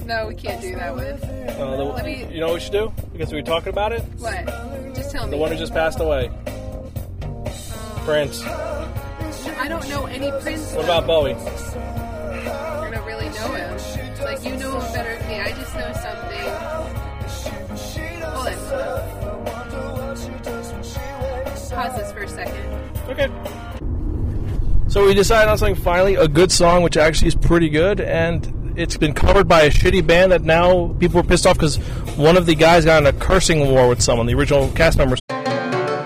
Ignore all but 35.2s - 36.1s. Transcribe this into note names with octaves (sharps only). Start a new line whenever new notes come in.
D3 C4
C4
F3 C#4
D3 F#4
A4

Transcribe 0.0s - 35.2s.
No, we can't do that one. Uh, the- Let me- you know what we should do? Because we were talking about it. What? Just tell me. The one who just passed away. Prince. I don't know any Prince. What about Bowie? Pause this for a second. Okay. So we decided on something finally, a good song, which actually is pretty good, and it's been covered by a shitty band that now people are pissed off because one of the guys got in a cursing war with someone, the original cast members